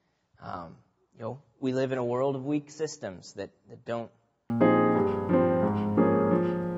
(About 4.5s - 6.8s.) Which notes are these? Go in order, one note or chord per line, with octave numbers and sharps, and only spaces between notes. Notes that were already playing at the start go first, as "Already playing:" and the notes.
Already playing: A#2
F3 C4 D#4 G#4
G2
F3 C4
G#2
F3 A#3 C#4 G#4
F3